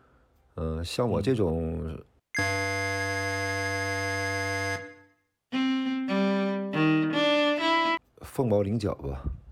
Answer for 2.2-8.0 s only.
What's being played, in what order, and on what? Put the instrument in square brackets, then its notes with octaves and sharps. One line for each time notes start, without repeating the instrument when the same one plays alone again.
[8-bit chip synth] G2 G#6 C7
[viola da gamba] C4
G3
D#3
D4
E4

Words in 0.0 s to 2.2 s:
嗯，像我这种